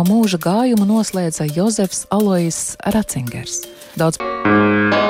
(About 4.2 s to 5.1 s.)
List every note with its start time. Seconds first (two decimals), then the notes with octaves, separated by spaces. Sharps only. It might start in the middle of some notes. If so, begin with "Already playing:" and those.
Already playing: A#3 C#4 F#4
4.45 G#2
4.92 E3 G#3 B3